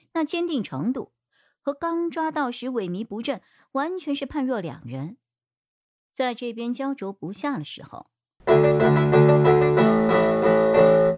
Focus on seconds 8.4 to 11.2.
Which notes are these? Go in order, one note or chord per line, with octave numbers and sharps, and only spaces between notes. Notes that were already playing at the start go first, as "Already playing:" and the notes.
D2 D3 E4
D4
D2 D3 E4
E4
D2 D3 D4
D4
D2 D3 E4
D4
A1 A2 E3 E4
A1 A2 E3 E4
A1 A2 E3
A1 A2 E3 D4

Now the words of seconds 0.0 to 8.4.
那坚定程度，和刚抓到时萎靡不振，完全是判若两人。在这边焦灼不下的时候，